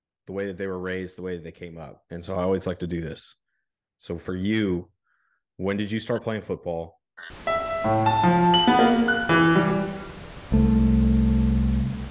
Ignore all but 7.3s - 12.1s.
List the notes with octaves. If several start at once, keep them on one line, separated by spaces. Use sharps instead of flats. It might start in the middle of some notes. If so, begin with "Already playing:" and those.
E5
A2
A5
F3
F#7
B3
A#3
F#6
E3
G3
C2 A3